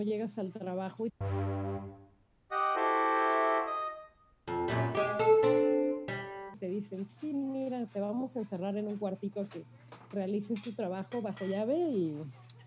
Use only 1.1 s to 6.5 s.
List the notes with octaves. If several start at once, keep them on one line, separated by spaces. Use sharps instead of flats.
G2
G4 D#5 F#5 D#6
E4 F#4 G4 A4 C5 E5
D#5 D#6
F2
F#2 A#2 G3
G#3 G4
A4
C4 D4
G3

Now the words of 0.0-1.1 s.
llegas al trabajo y